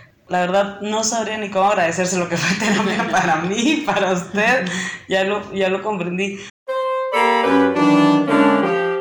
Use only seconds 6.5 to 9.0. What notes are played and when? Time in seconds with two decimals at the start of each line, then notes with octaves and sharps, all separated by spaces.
6.69 C5
7.13 A#3 G4 A4 D5 A#5 B5
7.43 F#2 C#4 G4 B4
7.75 D#3 E3 F#3 D4
8.28 D3 G#3 A#3 C#4 D4 E4
8.62 F3 G4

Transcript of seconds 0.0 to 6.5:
La verdad no sabría ni cómo agradecerse lo que fue terapia para mí, para usted. Ya lo, ya lo comprendí.